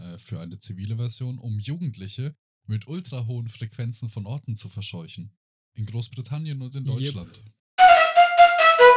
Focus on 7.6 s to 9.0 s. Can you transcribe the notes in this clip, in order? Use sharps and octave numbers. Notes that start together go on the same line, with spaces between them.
F#5
F5
E5
F5
F5
E5
B4